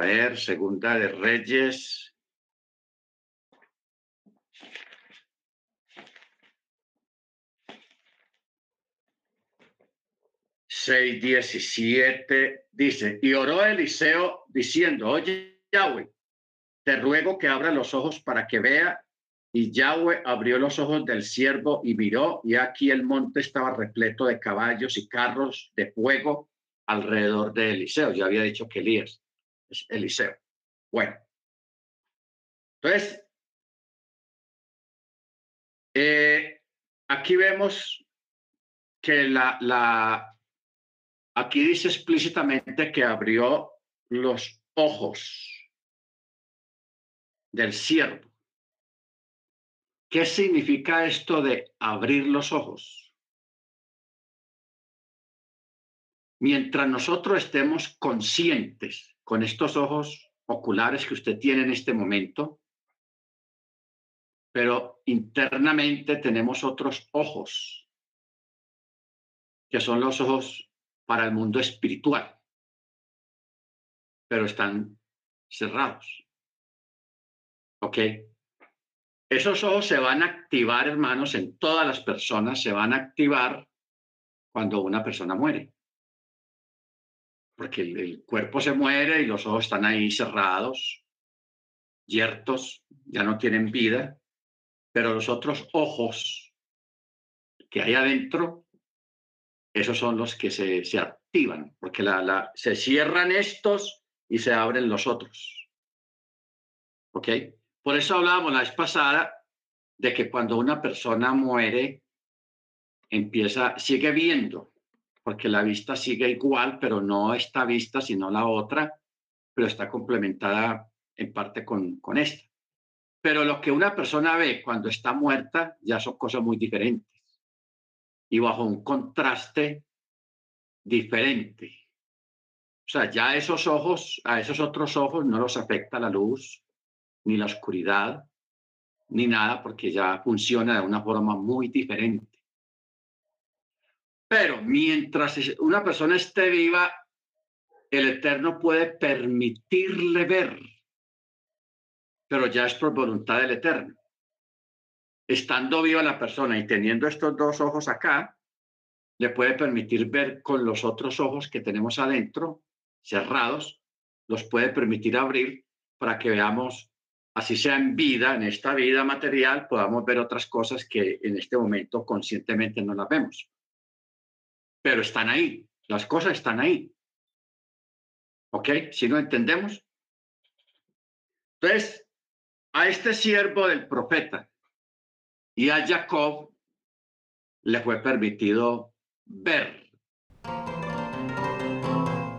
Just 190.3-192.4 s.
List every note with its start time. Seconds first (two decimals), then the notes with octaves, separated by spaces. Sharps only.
190.44 F3 A#3
190.66 E3 C5
190.82 D5
190.89 A#3 D4
190.98 C5
191.13 C3 C5
191.29 A#4
191.37 G3 D4
191.44 C5
191.59 C3 C5
191.82 E3 A3 C4
192.06 A#2 C5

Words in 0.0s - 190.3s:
ver, Segunda de Reyes 6.17 dice, y oró Eliseo diciendo, oye Yahweh, te ruego que abra los ojos para que vea. Y Yahweh abrió los ojos del siervo y miró, y aquí el monte estaba repleto de caballos y carros de fuego alrededor de Eliseo. Ya había dicho que Elías es Eliseo. Bueno, entonces, eh, aquí vemos que la, la, Aquí dice explícitamente que abrió los ojos del siervo. ¿Qué significa esto de abrir los ojos? Mientras nosotros estemos conscientes con estos ojos oculares que usted tiene en este momento, pero internamente tenemos otros ojos, que son los ojos para el mundo espiritual, pero están cerrados. ¿Ok? Esos ojos se van a activar, hermanos, en todas las personas, se van a activar cuando una persona muere. Porque el, cuerpo se muere y los ojos están ahí cerrados, yertos, ya no tienen vida, pero los otros ojos que hay adentro esos son los que se, se activan, porque la, la, se cierran estos y se abren los otros. ¿Ok? Por eso hablábamos la vez pasada de que cuando una persona muere, empieza, sigue viendo, porque la vista sigue igual, pero no esta vista, sino la otra, pero está complementada en parte con, con esta. Pero lo que una persona ve cuando está muerta ya son cosas muy diferentes y bajo un contraste diferente. O sea, ya esos ojos, a esos otros ojos no los afecta la luz, ni la oscuridad, ni nada, porque ya funciona de una forma muy diferente. Pero mientras una persona esté viva, el Eterno puede permitirle ver, pero ya es por voluntad del Eterno estando viva la persona y teniendo estos dos ojos acá, le puede permitir ver con los otros ojos que tenemos adentro, cerrados, los puede permitir abrir para que veamos, así sea en vida, en esta vida material, podamos ver otras cosas que en este momento conscientemente no las vemos. Pero están ahí, las cosas están ahí. ¿Ok? Si no entendemos. Entonces, a este siervo del profeta y a Jacob le fue permitido ver,